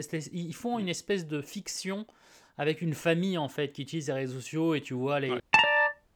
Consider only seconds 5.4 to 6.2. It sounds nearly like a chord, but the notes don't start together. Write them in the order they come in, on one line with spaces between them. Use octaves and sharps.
A5 A#5 D5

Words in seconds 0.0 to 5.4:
ils font une espèce de fiction avec une famille en fait qui utilise les réseaux sociaux et tu vois les, Ouais.